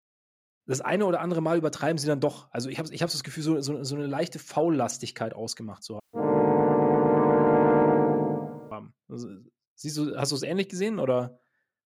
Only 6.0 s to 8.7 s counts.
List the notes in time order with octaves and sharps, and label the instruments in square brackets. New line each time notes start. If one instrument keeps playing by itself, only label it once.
[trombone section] G#2 B2 D3 D#3 A#3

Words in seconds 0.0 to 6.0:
das eine oder andere Mal übertreiben sie dann doch. Also ich habe ich hab das Gefühl, so, so, so eine leichte Faullastigkeit ausgemacht zu